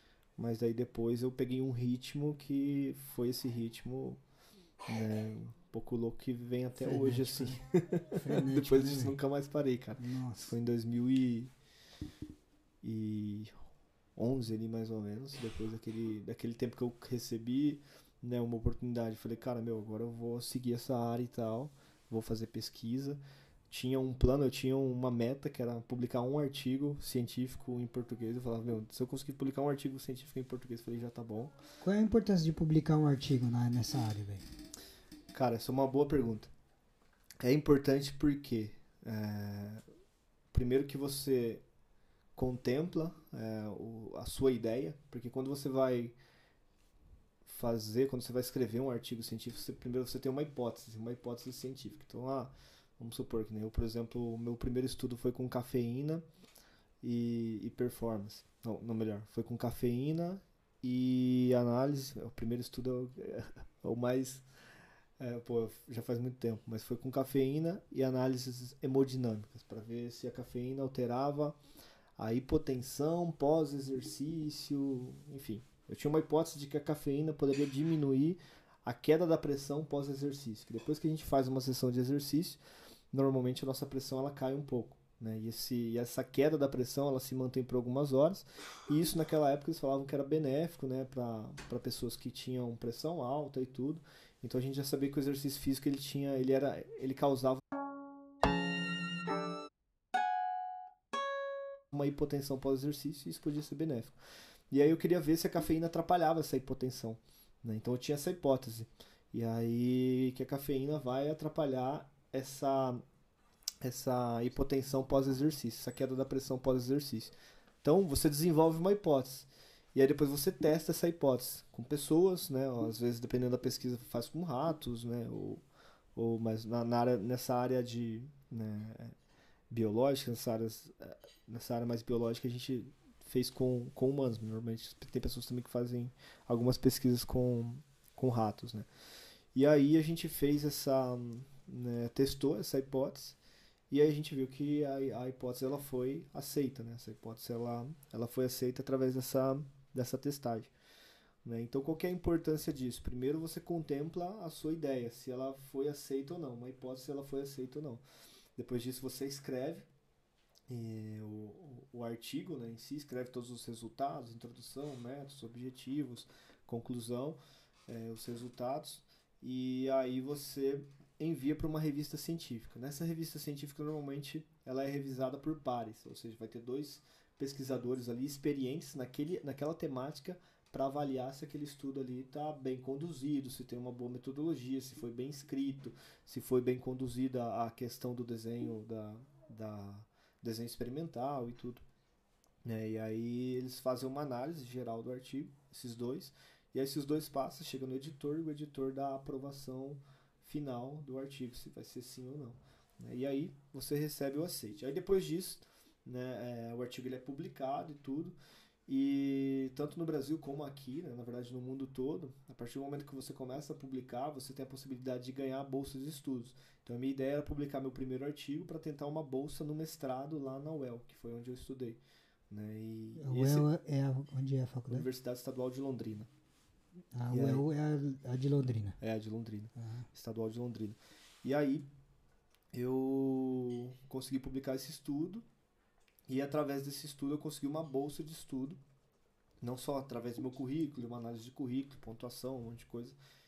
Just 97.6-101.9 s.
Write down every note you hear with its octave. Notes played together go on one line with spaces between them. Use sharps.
C#4
C#3 E3 F3 A5 F6 A#6
D4 G4 A4 E6
F#5 G#5
C#5